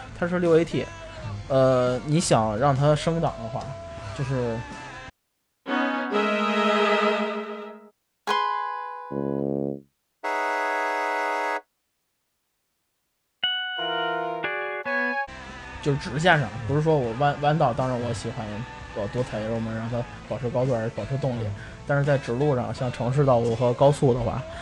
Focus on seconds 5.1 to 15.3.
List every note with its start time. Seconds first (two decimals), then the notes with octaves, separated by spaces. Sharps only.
5.67 B3 C#4 D#4
6.11 G#3 A3 G#4 A#4 D#5 E5
8.27 G#4 B4 C6
9.11 C#2
10.24 D#4 G#4 B4 C#5 E5 F#5
13.44 F#5
13.79 E3 F4 A#4
14.44 F#4 G#4 D5
14.86 B3 C#5 G#5